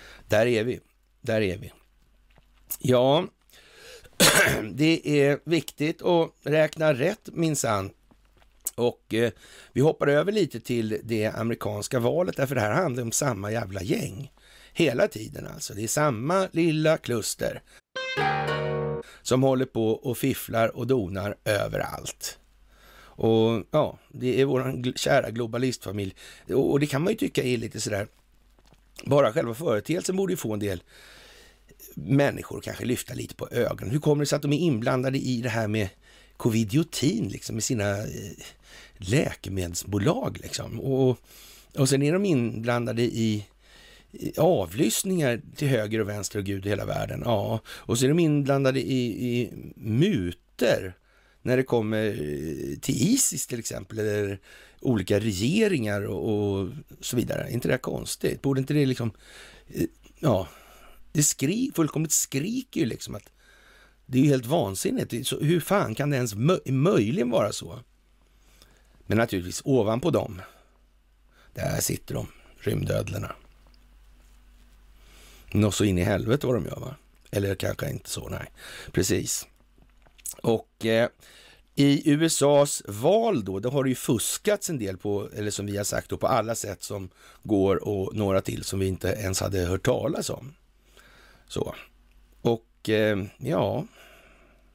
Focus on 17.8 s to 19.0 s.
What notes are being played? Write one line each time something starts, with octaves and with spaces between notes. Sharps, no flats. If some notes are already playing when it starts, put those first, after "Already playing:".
C5
D2 G#4 A#4 G5
F#4 A#4 D#5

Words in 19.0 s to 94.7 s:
som håller på och fifflar och donar överallt. Och ja, det är vår kära globalistfamilj. Och det kan man ju tycka är lite sådär, bara själva företeelsen borde ju få en del människor kanske lyfta lite på ögonen. Hur kommer det sig att de är inblandade i det här med covidiotin, liksom med sina eh, läkemedelsbolag liksom? Och, och sen är de inblandade i avlyssningar till höger och vänster och gud i hela världen. Ja, och så är de inblandade i, i muter när det kommer eh, till Isis till exempel, eller olika regeringar och, och så vidare. Är inte det konstigt? Borde inte det liksom, eh, ja, det skri, fullkomligt skriker ju liksom att det är ju helt vansinnigt. Så hur fan kan det ens mö möjligen vara så? Men naturligtvis ovanpå dem, där sitter de, rymdödlorna. Något så in i helvete vad de gör va? Eller kanske inte så, nej. Precis. Och eh, i USAs val då, då har det ju fuskats en del på, eller som vi har sagt då, på alla sätt som går och några till som vi inte ens hade hört talas om. Så. Och eh, ja,